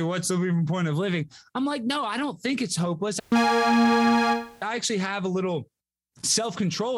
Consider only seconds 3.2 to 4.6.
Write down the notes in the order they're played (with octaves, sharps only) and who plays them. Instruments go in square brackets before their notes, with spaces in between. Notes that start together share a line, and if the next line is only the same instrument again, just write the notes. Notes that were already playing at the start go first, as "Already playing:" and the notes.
[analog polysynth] A#3 G#5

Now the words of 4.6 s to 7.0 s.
I actually have a little self control.